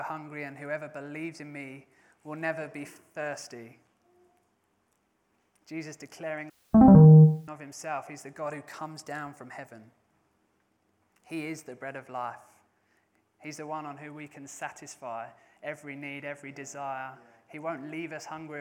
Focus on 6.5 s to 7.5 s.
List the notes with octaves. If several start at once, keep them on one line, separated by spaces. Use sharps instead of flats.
A3
C4
G3
D#3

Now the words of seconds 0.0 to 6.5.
hungry, and whoever believes in me will never be thirsty. Jesus declaring